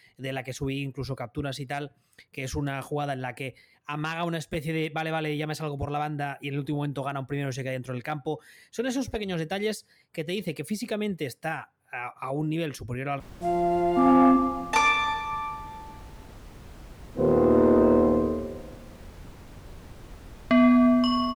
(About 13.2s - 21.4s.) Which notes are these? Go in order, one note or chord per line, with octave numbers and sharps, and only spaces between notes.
F3 F5
C4 C5 G#5 D6
A5 D6
D#2 A#2 D#3 A3 B3 C5
B3
C#6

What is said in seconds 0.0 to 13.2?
de la que subí incluso capturas y tal, que es una jugada en la que amaga una especie de, vale, vale, ya me salgo por la banda y en el último momento gana un primero y se queda dentro del campo. Son esos pequeños detalles que te dice que físicamente está a, un nivel superior al